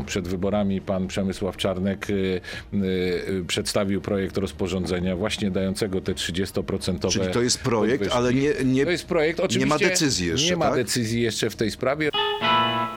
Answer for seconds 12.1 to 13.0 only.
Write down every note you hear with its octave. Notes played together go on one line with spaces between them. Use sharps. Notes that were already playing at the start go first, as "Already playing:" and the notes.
G#4 A5
A#2 A3 E4 A4 B4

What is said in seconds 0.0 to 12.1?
Przed wyborami pan Przemysław Czarnek y, y, przedstawił projekt rozporządzenia właśnie dającego te 30% Czyli to jest projekt, podwyżki. ale nie, nie, To jest projekt. nie Oczywiście ma decyzji jeszcze, Nie ma tak? decyzji jeszcze w tej sprawie.